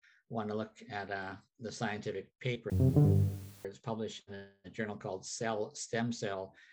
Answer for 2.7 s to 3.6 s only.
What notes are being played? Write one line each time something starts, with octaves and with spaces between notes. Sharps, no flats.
F#2
C3
E2
D3
G2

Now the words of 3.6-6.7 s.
It's published in a journal called Cell Stem Cell,